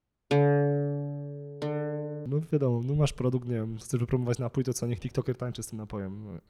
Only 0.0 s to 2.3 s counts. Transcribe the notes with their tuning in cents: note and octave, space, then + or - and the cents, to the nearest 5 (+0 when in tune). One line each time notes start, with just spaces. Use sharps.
D3 -40
D3 +25